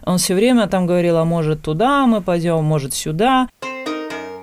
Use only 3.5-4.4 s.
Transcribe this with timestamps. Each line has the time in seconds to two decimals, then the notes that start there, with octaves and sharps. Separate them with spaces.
3.62 C4 C5
3.86 D#4 A#4
4.10 F#2 A#4